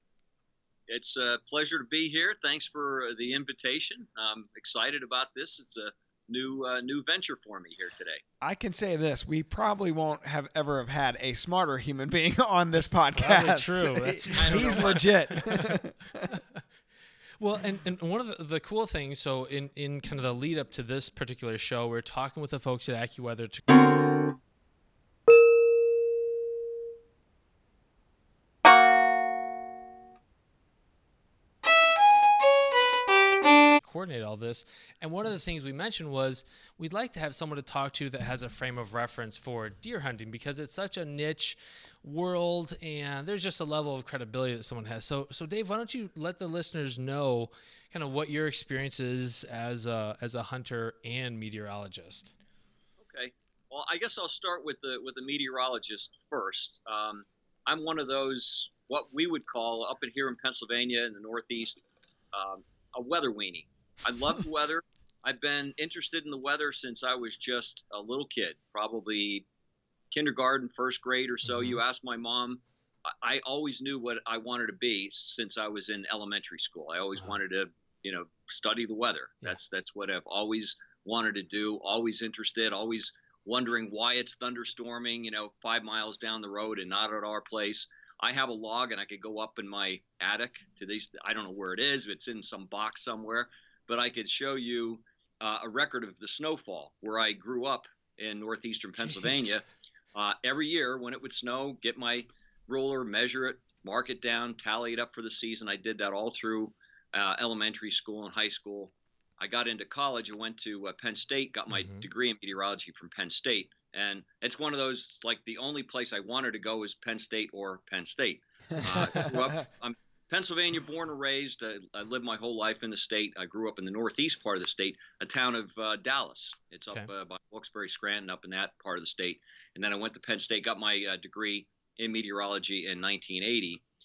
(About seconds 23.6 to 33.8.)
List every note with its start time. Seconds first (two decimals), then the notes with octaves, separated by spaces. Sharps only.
23.68 D3 B3 C4 F#4 A#4 C#5
25.28 A#4 E7
28.65 A#3 F#4
31.64 E5
31.98 G#5
32.40 C#5
32.74 B4
33.08 G4
33.44 D4